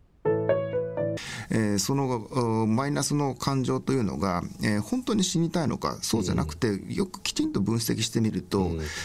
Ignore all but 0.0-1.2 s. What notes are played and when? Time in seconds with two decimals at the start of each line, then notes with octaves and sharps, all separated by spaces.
0.25 A2 E3 A4
0.49 C#5
0.73 B4
0.97 A2 E3 D5